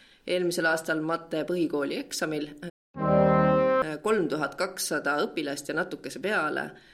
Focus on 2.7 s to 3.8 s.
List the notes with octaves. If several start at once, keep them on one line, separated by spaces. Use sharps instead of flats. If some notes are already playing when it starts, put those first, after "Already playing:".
D#2 D#3 G3 C4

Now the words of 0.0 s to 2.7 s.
eelmisel aastal mate põhikooli eksamil,